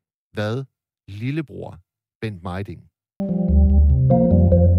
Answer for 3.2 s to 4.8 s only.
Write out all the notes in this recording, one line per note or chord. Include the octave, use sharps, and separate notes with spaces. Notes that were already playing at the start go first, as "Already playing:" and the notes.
Already playing: G3
F3
D2
D2
C3
F3 A#3
F2 G3
F2 F3